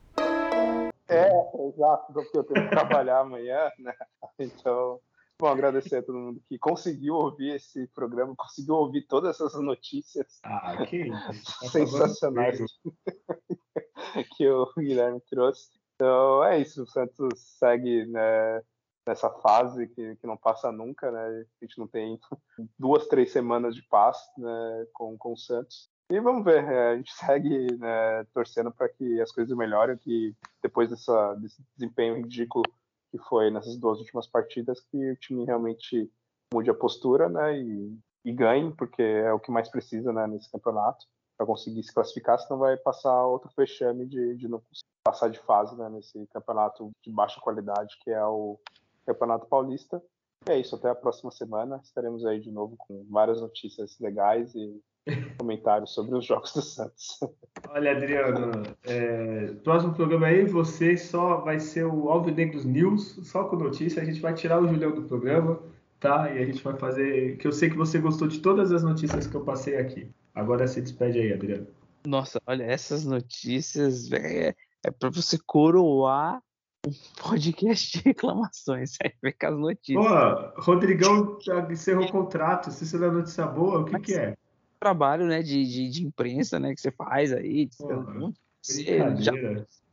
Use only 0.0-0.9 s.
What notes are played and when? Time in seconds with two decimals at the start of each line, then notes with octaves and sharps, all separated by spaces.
0.18 D4 E4 C#5 D#5
0.52 A#3 E5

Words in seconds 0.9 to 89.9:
É, exato, porque eu tenho que trabalhar amanhã, né? Então, bom, agradecer a todo mundo que conseguiu ouvir esse programa, conseguiu ouvir todas essas notícias Ah, que isso. Tá sensacionais que o Guilherme trouxe. Então, é isso, o Santos segue né, nessa fase que, que não passa nunca, né? A gente não tem duas, três semanas de paz né, com, com o Santos. E vamos ver, é, a gente segue né, torcendo para que as coisas melhorem, que depois dessa, desse desempenho ridículo que foi nessas duas últimas partidas, que o time realmente mude a postura, né? E, e ganhem, porque é o que mais precisa né, nesse campeonato para conseguir se classificar, senão vai passar outro fechame de, de não passar de fase né, nesse campeonato de baixa qualidade que é o Campeonato Paulista. E é isso, até a próxima semana. Estaremos aí de novo com várias notícias legais e comentários sobre os jogos do Santos. Olha, Adriano, é, próximo programa aí você só vai ser o Alvinegros News, só com notícia. A gente vai tirar o Julião do programa, tá? E a gente vai fazer. Que eu sei que você gostou de todas as notícias que eu passei aqui. Agora se despede aí, Adriano. Nossa, olha, essas notícias, é, é para você coroar um podcast de reclamações. Aí vem com as notícias. Pô, Rodrigão encerrou o contrato. Se não é notícia boa, o que, que é? Trabalho, né, de, de, de, imprensa, né, que você faz aí. Porra, você já